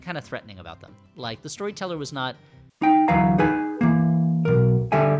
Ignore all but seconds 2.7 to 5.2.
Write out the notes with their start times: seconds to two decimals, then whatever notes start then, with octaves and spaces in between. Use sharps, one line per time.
2.82 D#4 G5
3.08 D2 E3 F#3 B4 F5 A#5
3.38 D#4 G#4 B4 G#5
3.81 E3 A#3
4.45 B1 A#4
4.92 D3 G3 A4 E5 G#5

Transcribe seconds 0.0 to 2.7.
kind of threatening about them. Like the storyteller was not